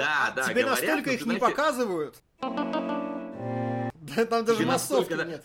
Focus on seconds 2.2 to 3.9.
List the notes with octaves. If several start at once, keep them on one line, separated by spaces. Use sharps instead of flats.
F#3 A#3 C4 C#4 E4
D4
D#4
D4
A#2 G3 C4